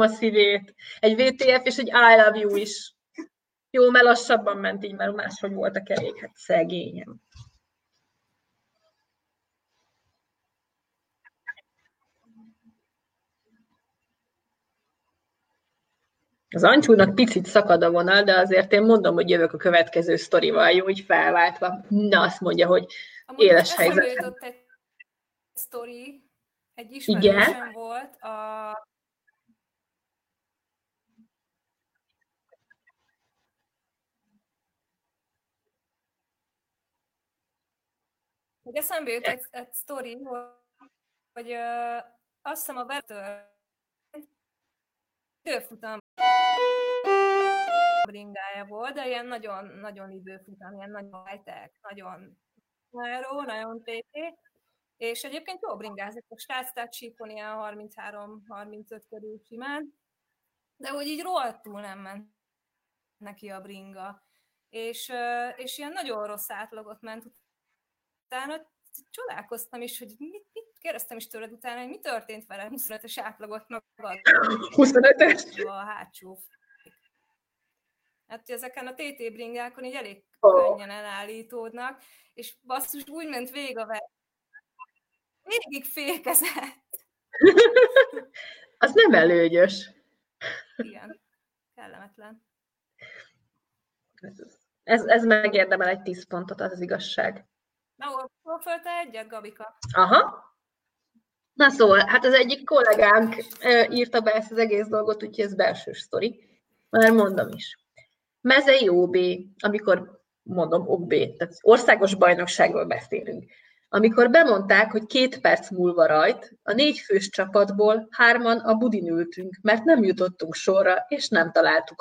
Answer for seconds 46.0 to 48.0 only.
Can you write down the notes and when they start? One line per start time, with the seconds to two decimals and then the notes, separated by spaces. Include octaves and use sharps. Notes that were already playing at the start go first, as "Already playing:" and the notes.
46.20 F#5 B5
46.60 B4
47.06 G4
47.39 G5
47.70 F5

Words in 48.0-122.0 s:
bringája volt, de ilyen nagyon, nagyon időfutam, ilyen nagyon high nagyon aero, nagyon TT, és egyébként jó bringázik a stác, tehát síkon ilyen 33-35 körül simán, de hogy így rohadtul nem ment neki a bringa. És, és ilyen nagyon rossz átlagot ment utána, csodálkoztam is, hogy mit, mit kérdeztem is tőled utána, hogy mi történt vele 25-ös átlagot magad. 25-es? A hátsó. Hát ezeken a TT bringákon így elég oh. könnyen elállítódnak, és basszus úgy ment végig a ver. Végig fékezett. Az nem előgyös. Igen, kellemetlen. Ez, ez megérdemel egy 10 pontot, az az igazság. Na, hol fölte egyet, Gabika? Aha. Na szóval, hát az egyik kollégánk írta be ezt az egész dolgot, úgyhogy ez belső sztori. Már mondom is. Mezei OB, amikor mondom OB, tehát országos bajnokságról beszélünk. Amikor bemondták, hogy két perc múlva rajt, a négy fős csapatból hárman a budin ültünk, mert nem jutottunk sorra, és nem találtuk